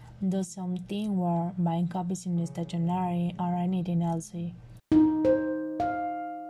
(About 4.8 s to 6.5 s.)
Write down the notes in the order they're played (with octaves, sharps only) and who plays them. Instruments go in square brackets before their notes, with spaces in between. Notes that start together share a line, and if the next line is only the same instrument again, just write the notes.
[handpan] D#4
C5
F5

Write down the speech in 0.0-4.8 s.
Do something where buying copies in the stationery or anything else.